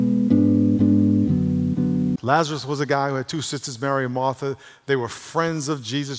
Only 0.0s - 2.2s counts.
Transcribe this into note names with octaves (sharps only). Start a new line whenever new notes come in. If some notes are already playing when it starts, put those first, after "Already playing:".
Already playing: B2 G#3 B3
G#2 G#3 B3 D4
G#2 G#3 B3 D4
F#2 D3 F#3 B3
F#2 D3 F#3 B3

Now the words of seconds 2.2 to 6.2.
Lazarus was a guy who had two sisters, Mary and Martha. They were friends of Jesus.